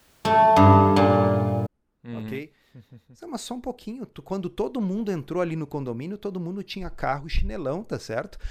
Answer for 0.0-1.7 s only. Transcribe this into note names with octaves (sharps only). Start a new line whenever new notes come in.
A3
G2
A#2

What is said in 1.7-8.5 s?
Uhum. Ok? Mas só um pouquinho. Quando todo mundo entrou ali no condomínio, todo mundo tinha carro e chinelão, tá certo?